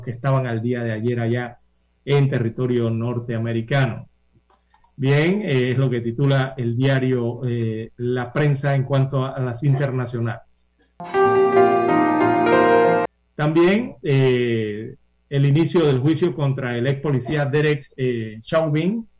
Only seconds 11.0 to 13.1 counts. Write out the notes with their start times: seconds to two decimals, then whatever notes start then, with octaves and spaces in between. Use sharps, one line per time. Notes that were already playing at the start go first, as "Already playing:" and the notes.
Already playing: F3
11.14 G4
11.25 A#2
11.35 G4
11.52 G4
11.56 A#2 F4
11.88 F3 D#4
12.21 A#2 F4
12.46 A#4
12.52 F3 C5
12.85 F3 C5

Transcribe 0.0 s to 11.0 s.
que estaban al día de ayer allá en territorio norteamericano. Bien, eh, es lo que titula el diario eh, La Prensa en cuanto a, las internacionales.